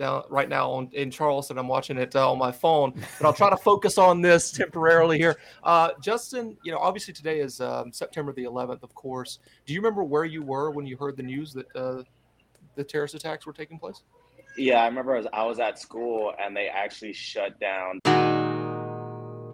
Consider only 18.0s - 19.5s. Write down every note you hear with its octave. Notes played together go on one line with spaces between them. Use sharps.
A#2 D#3 G#3 D#4 F#4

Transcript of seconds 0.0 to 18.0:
now. Right now on, in Charleston, I'm watching it uh, on my phone, but I'll try to focus on this temporarily here. Uh, Justin, you know, obviously today is um, September the 11th, of course. Do you remember where you were when you heard the news that uh, the terrorist attacks were taking place? Yeah, I remember I was, I was at school and they actually shut down.